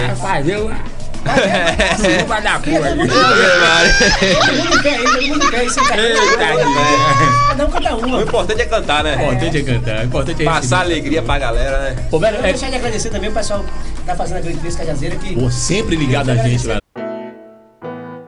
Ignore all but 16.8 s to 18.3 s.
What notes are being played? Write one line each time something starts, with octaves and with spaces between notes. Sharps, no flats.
B2 A3 E4
A2 E3 B3